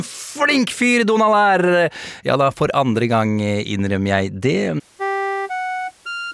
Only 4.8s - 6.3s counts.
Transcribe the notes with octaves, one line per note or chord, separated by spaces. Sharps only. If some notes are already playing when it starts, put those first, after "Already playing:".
G4
F#5
F6